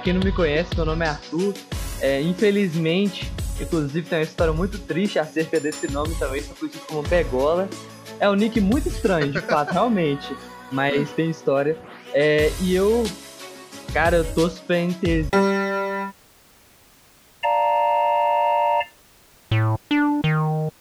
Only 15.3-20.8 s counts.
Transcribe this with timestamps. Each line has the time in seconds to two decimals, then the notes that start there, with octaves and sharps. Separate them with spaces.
15.33 G3
17.43 D5 F5 A5 A#5
19.51 A2
19.91 D4
20.24 D#3